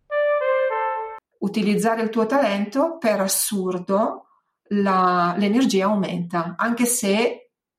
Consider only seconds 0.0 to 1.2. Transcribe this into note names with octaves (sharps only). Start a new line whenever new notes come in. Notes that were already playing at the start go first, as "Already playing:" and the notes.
D5
C5
A4